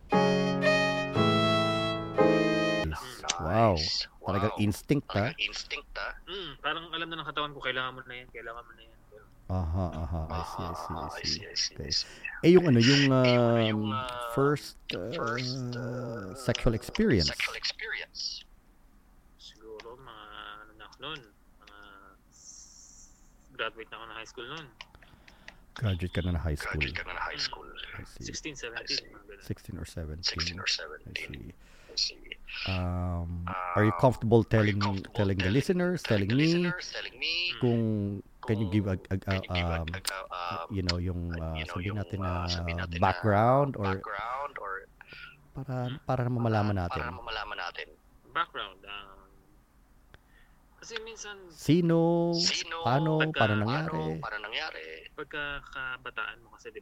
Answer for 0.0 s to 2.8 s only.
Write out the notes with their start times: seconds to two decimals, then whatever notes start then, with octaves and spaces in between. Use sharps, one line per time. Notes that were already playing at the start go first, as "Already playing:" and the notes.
0.12 C#3 F#3 C#4 G#4 D#5
0.63 D#5
1.15 A2 E3 G#3 E5
2.18 E3 A3 D#4 G#4 C5 D#5